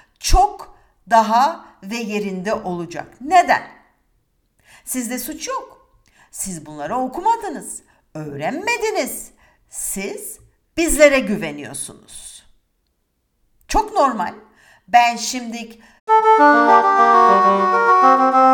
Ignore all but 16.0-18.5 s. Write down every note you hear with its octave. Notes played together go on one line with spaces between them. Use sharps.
A4
A4
D4
A#3
G4
G4
A#3
F#4
G3
G3
F#4
A#4
F#4
C4
C4
C4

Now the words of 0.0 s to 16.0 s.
çok daha ve yerinde olacak. Neden? Sizde suç yok. Siz bunları okumadınız, öğrenmediniz. Siz bizlere güveniyorsunuz. Çok normal. Ben şimdi